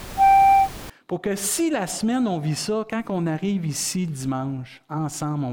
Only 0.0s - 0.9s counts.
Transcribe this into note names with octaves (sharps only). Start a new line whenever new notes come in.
G5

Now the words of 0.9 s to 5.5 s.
Pour que si la semaine on vit ça, quand on arrive ici dimanche, ensemble on